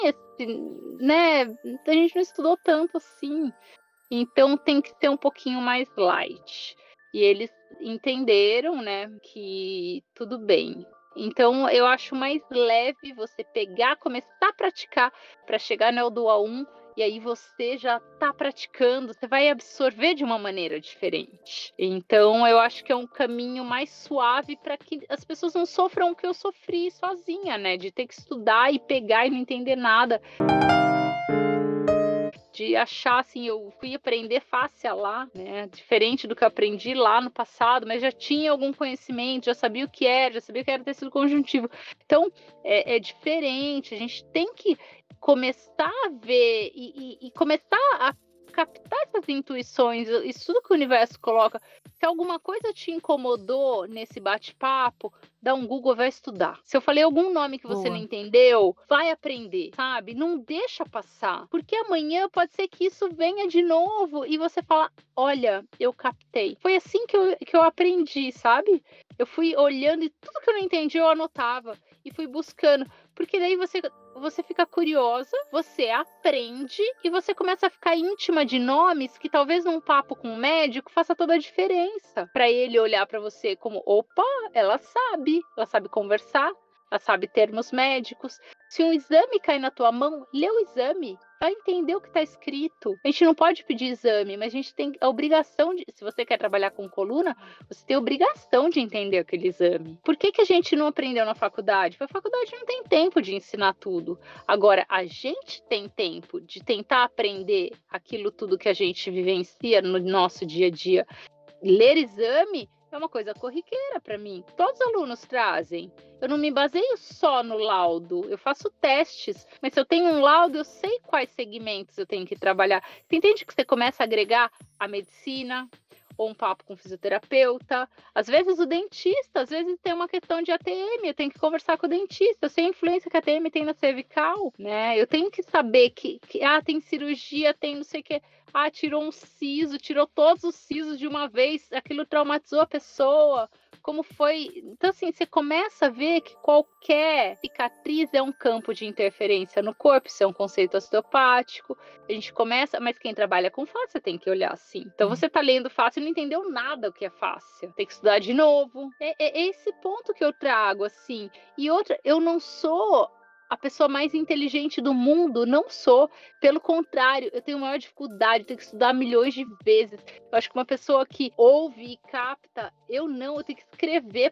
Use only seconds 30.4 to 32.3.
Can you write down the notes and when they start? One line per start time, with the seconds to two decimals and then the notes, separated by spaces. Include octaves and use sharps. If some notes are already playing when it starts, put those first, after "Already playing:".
Already playing: C3 D#3 G3
30.49 G5
30.61 G5
30.69 F5
31.29 D3 G#3
31.88 D#5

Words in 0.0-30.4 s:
esse, né? A gente não estudou tanto assim. Então tem que ser um pouquinho mais light. E eles entenderam, né, que tudo bem. Então eu acho mais leve você pegar, começar a praticar para chegar no do A1 e aí você já está praticando, você vai absorver de uma maneira diferente. Então, eu acho que é um caminho mais suave para que as pessoas não sofram o que eu sofri sozinha, né? De ter que estudar e pegar e não entender nada,